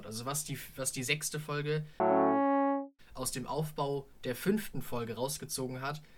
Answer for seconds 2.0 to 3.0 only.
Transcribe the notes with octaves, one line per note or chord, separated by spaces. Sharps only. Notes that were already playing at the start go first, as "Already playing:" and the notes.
Already playing: A2 F#3 A3
C#4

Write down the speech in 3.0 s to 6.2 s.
aus dem Aufbau der fünften Folge rausgezogen hat,